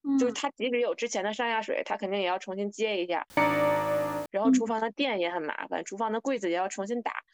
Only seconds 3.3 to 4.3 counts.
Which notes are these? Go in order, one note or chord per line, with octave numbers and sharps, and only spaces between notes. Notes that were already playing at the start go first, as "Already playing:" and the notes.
G#1 D4 D5 A#5 C#7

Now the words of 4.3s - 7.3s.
然后厨房的电也很麻烦，厨房的柜子也要重新打，